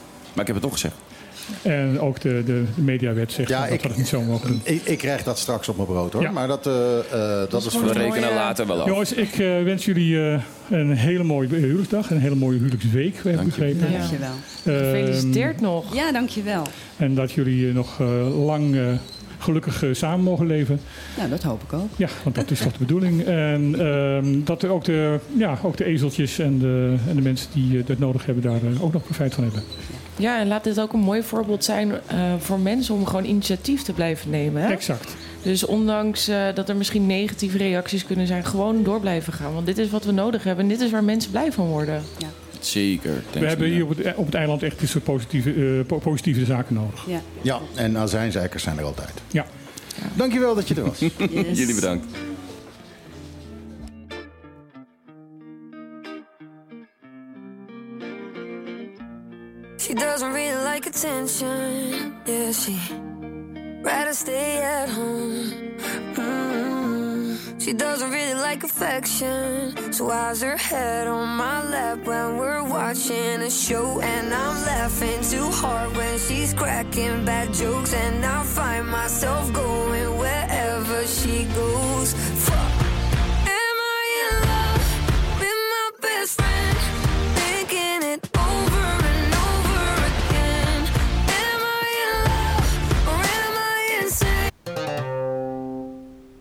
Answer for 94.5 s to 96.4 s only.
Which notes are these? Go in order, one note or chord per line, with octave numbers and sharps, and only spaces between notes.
F3
D#3
D3
C3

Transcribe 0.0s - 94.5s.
Maar ik heb het toch gezegd. En ook de, de, de mediawet zegt Ja, dat ik- we dat niet zo mogen doen. Ik, ik krijg dat straks op mijn brood hoor. Ja. Maar dat, eh, eh, dat is gewoon We voor een rekenen later wel af. Jongens, ik eh, wens jullie eh, een hele mooie huwelijksdag. Een hele mooie huwelijksweek, heb ik Dank je. begrepen. Ja. Dankjewel. Gefeliciteerd nog. Ja, dankjewel. Ehm, en dat jullie nog eh, lang gelukkig samen mogen leven. Nou, dat hoop ik ook. Ja, want dat is toch de bedoeling. En ehm, dat er ook de, ja, ook de ezeltjes en de, en de mensen die dat nodig hebben daar ook nog profijt van hebben. Ja, en laat dit ook een mooi voorbeeld zijn eh, voor mensen om gewoon initiatief te blijven nemen. Hè? Exact. Dus ondanks eh, dat er misschien negatieve reacties kunnen zijn, gewoon door blijven gaan. Want dit is wat we nodig hebben en dit is waar mensen blij van worden. Zeker. We hebben hier op het, op het eiland echt dit soort positieve, eh, po- positieve zaken nodig. Ja. Ja, en azijnzeikers zijn er altijd. Ja. Dankjewel dat je er was. Yes. Jullie bedankt. Like attention. Yeah, she rather stay at home. Mm. She doesn't really like affection. So why's her head on my lap when we're watching a show? And I'm laughing too hard when she's cracking bad jokes. And I find myself going wherever she goes.